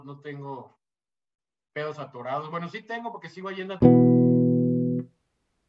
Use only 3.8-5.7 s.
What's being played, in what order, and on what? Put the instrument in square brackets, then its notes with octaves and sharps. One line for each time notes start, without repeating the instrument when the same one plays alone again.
[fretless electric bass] B2 E3 B3